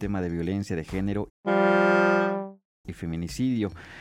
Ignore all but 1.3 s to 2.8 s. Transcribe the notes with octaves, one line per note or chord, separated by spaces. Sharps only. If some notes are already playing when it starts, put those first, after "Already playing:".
F3 G3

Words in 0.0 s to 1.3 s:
tema de violencia de género